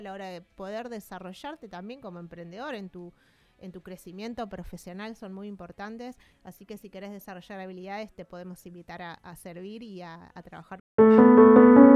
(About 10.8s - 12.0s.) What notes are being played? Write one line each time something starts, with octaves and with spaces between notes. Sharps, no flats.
A3
B3
A3
B3
C#4